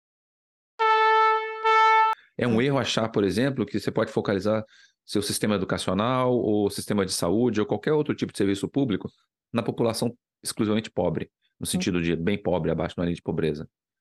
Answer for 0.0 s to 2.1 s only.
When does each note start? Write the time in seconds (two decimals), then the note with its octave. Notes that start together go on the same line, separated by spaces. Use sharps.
0.80 A4
1.65 A4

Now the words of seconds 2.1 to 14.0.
É um erro achar, por exemplo, que você pode focalizar seu sistema educacional ou sistema de saúde ou qualquer outro tipo de serviço público na população exclusivamente pobre no sentido de bem pobre, abaixo da linha de pobreza.